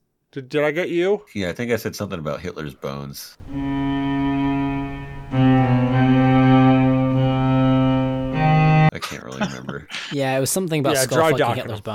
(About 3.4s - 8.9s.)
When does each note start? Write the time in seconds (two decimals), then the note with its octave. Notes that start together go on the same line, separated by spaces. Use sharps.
3.51 C#3
5.32 C3
5.61 B2
5.91 C3
7.12 C3
8.33 D#3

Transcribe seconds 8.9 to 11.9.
I can't really remember. yeah, it was something about Yeah, skull dry fucking docking Hitler's them.